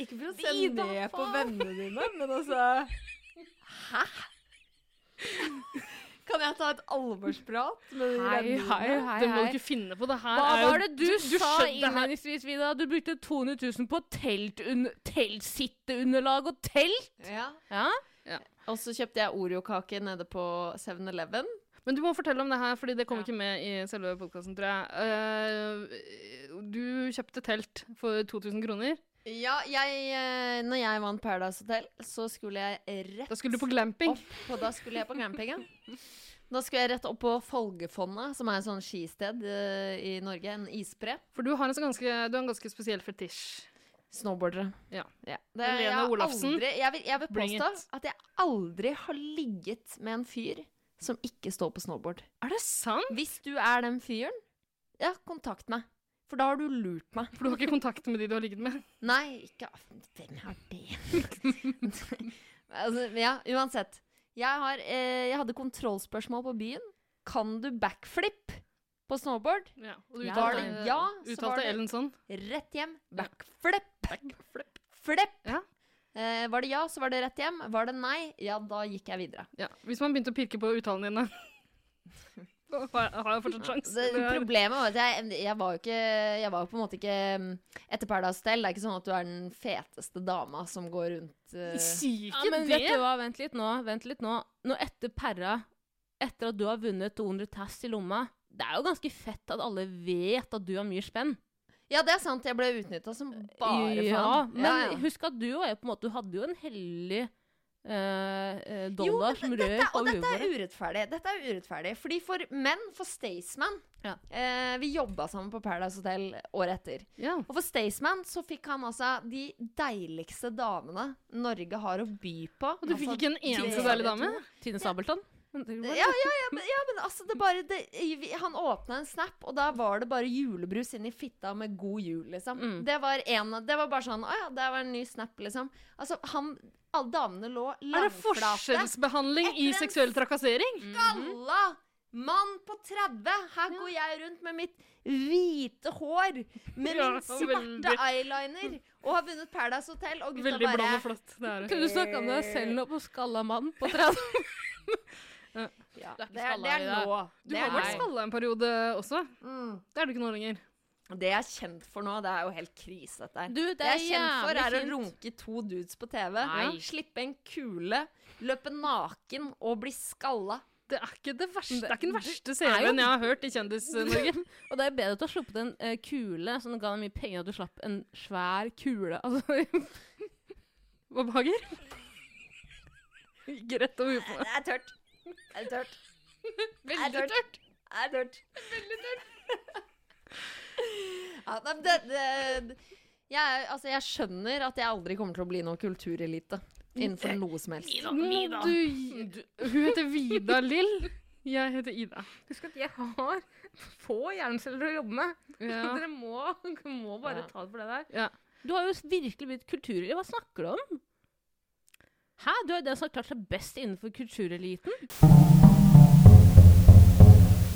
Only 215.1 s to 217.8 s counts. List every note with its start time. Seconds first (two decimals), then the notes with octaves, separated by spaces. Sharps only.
215.23 D#3
215.31 D3 F3
215.63 D#3 G3
215.94 D3 F3
216.25 F2 G#2
216.57 F2 G#2
216.88 F2 G#2
217.20 F2 G#2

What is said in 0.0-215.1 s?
ikke for å se Vida, ned på vennene dine, men altså Hæ? Kan jeg ta et alvorsprat med de Hei, vennene hei, hei, hei. Det må du ikke finne på. Det her Hva var det du, du, det her- innledningsvis, Vida? Du brukte 200 000 på telt teltsitteunderlag og telt? Ja. Ja? Og så kjøpte jeg Oreo-kake nede på 7-Eleven. Men du må fortelle om det her, fordi det kom Ja. ikke med i selve podkasten, tror jeg. Uh, du kjøpte telt for 2000 kroner. Ja, jeg eh, Når jeg vant Paradise Hotel, så skulle jeg rett Da skulle du på glamping. opp Da skulle jeg på glampingen. ja. Da skulle jeg rett opp på Folgefonna, som er et sånn skisted eh, i Norge. En isbre. For du har en, så ganske, du har en ganske spesiell fetisj. Snowboardere. Ja. Det, Helene jeg Olafsen, Aldri, jeg, vil, jeg vil påstå at jeg aldri har ligget med en fyr som ikke står på snowboard. Er det sant? Hvis du er den fyren, ja, kontakt meg. For da har du lurt meg. For du har ikke kontakt med de du har ligget med? Nei, ikke Hvem er det? altså, ja, uansett. Jeg, har, eh, jeg hadde kontrollspørsmål på byen. Kan du backflip på snowboard? Ja. Og du Ja, Var uttalte, det ja, så uttalte var det Ellen sånn? rett hjem. Backflip! Backflip. Flip! Ja. Eh, var det ja, så var det rett hjem. Var det nei, ja, da gikk jeg videre. Ja. Hvis man begynte å pirke på uttalene dine, har har jeg fortsatt sjanse. Det, problemet var at jeg, jeg var jo ikke Jeg var jo på en måte ikke mm, Etter Paradise Hotel, det er ikke sånn at du er den feteste dama som går rundt uh... Sier ikke Ja, men det! vet du hva, vent litt nå, vent litt nå. Nå etter Perra, etter at du har vunnet 200 tass i lomma, det er jo ganske fett at alle vet at du har mye spenn. Ja, det er sant, jeg ble utnytta som bare ja, faen. Men Ja, ja. husk at du var jo på en måte Du hadde jo en hellig eh, dollar Jo, dollar rød som dette, røk og dette er urettferdig. Dette er urettferdig. Fordi for menn, for Staysman Ja. eh, Vi jobba sammen på Paradise Hotel året etter. Ja. Og for Staysman så fikk han altså de deiligste damene Norge har å by på. Og du fikk ikke en eneste deilig dame? Tine Sabeltann? Ja, ja, ja, men, ja, men altså det bare det, Han åpna en snap, og da var det bare julebrus inn i fitta med god jul, liksom. Mm. Det var en Det var bare sånn Å ja, det var en ny snap, liksom. Altså, han Alle damene lå Er det forskjellsbehandling i seksuell trakassering? Galla! Mann på 30! Her går jeg rundt med mitt hvite hår, med Ja, min svarte veldig. eyeliner, og har vunnet Paradise Hotel, og gutta Veldig bare blond og flott. Det er det. Kunne du snakke om deg selv nå på skalla mann på 30? Ja, Du er ikke det, er, skalla det er i dag. nå. Du har vært skalla en periode også. Mm. Det er du ikke nå lenger. Det jeg er kjent for nå, det er jo helt krise, dette her. Du, det Det jeg er kjent for, er å runke to dudes på TV. Nei. Slippe en kule, løpe naken og bli skalla. Det er ikke det verste. Det er ikke den verste Serien CV-en jeg har hørt i Kjendis-Norge. Og det er bedre at du har sluppet en uh, kule som ga deg mye penger, at du slapp en svær kule. Altså, Hva behager? Ikke rett over huet på meg. Det er tørt. Det er tørt. Veldig tørt. tørt. Det er tørt. Veldig tørt. ja, men det, det jeg, altså, jeg skjønner at jeg aldri kommer til å bli noe kulturelite innenfor noe som helst. Du, du, hun heter Vida Lill. Jeg heter Ida. Husk at jeg har få hjerneceller å jobbe med. Ja. Dere må, må bare Ja. ta det for det der. Ja. Du har jo virkelig blitt kulturlig. Hva snakker du om? Hæ, du er den som har klart seg best innenfor kultureliten?